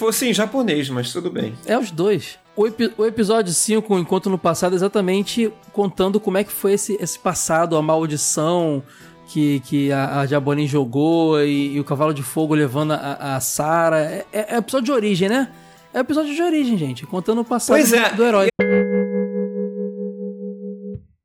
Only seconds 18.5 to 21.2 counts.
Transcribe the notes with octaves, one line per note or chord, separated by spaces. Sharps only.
G3 G#4 B4 G#6 C7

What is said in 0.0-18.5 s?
fosse em japonês, mas tudo bem. É os dois. O, epi- o episódio 5, o Encontro no Passado, é exatamente contando como é que foi esse, esse passado, a maldição que, que a, a Jabonin jogou e, e o Cavalo de Fogo levando a, a Sarah. É, é, é episódio de origem, né? É episódio de origem, gente. Contando o passado Pois é, do herói.